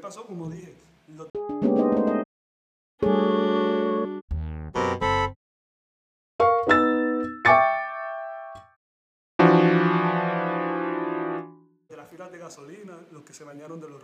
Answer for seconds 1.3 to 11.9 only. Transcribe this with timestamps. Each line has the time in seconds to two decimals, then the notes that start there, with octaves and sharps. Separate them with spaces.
1.35 G#4
1.49 D4
1.62 G#3 A#3 B3 C#4 D4 G4
1.76 A#3 B3 D4 D#4 C5 D#5
1.92 A3 C5
2.07 D#5
3.03 G3 A3 D4 F#4 G#4 C#5
4.31 D#2
4.75 F#2 B2 C4 G4 A#4
5.01 F#1 C4 A4 B5
6.39 A#4 F5 C#6
6.67 B3 D#4 E6 A6
7.45 E5 G5 C#6 D6 A6 C#7
9.39 E3 F3 D4 F#4